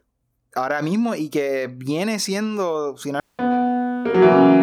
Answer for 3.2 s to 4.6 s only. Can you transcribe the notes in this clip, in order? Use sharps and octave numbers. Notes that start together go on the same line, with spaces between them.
B3
A#3
F#3
E3
C#3